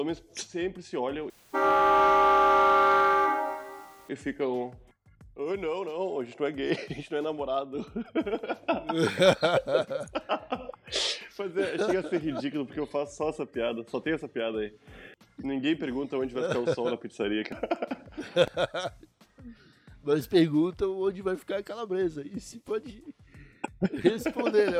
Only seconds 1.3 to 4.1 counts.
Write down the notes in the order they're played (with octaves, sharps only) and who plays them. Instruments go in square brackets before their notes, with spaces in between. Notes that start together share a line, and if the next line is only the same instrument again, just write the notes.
[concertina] C#4 D#4 G4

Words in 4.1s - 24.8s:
e ficam. Oh, não, não, a gente não é gay, a gente não é namorado. Mas é, chega a ser ridículo porque eu faço só essa piada, só tem essa piada aí. Ninguém pergunta onde vai ficar o sol na pizzaria, cara. Mas perguntam onde vai ficar a calabresa. E se pode responder, né?